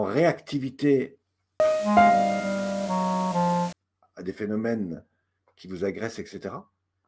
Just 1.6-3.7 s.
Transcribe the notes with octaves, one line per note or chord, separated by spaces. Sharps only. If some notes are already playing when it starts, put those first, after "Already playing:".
Already playing: D#5
G#3
F5
G3
G3
F#3
F3